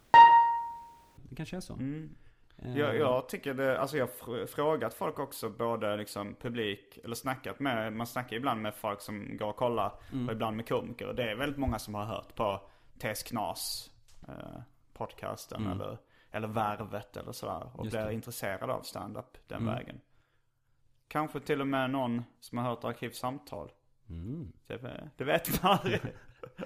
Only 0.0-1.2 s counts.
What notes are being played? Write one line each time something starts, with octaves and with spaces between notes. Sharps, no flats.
A#5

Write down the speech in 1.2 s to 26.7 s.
Det kanske är så. Eh, Jag, jag tycker det, alltså jag har fr- frågat folk också, både liksom publik, eller snackat med, man snackar ibland med folk som går och kollar, och ibland med komiker. Och det är väldigt många som har hört på TS Knas podcasten eller, eller Värvet eller sådär. Och Just blir det. intresserade av stand-up den vägen. Kanske till och med någon som har hört Arkivsamtal. Det, det vet man aldrig.